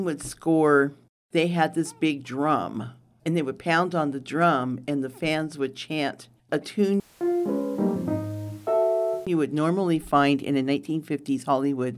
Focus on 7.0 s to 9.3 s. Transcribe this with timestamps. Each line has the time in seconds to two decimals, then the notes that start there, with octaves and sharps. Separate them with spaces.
7.21 F4
7.46 G#3 C#4 B4
7.78 F#3 G3 A3 A#3 D#4
7.95 G2 F3 C4
8.07 G#2 D#4
8.67 F#4 A4 E5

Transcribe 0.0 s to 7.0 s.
would score, they had this big drum, and they would pound on the drum, and the fans would chant a tune